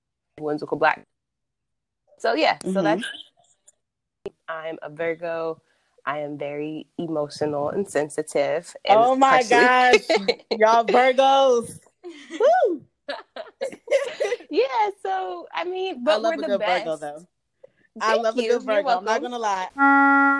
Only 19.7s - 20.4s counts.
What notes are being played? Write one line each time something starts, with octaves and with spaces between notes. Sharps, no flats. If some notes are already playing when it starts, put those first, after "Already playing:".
C#4